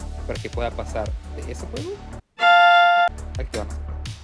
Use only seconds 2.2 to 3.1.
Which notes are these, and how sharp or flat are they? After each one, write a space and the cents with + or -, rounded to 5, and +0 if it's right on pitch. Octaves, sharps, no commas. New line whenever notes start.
F5 +0 A5 +0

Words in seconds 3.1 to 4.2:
a que.